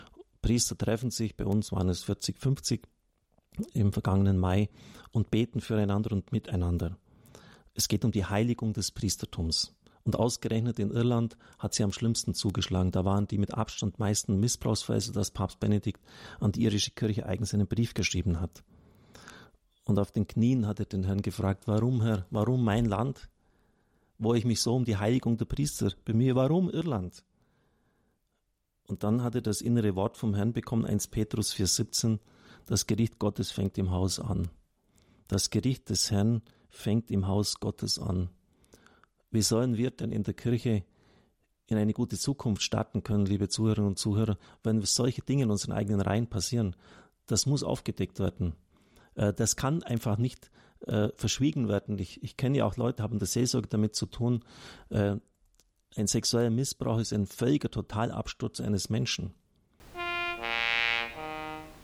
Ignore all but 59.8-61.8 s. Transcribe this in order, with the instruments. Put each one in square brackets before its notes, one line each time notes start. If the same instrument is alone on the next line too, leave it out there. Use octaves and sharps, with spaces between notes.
[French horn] F4
A#2
D#3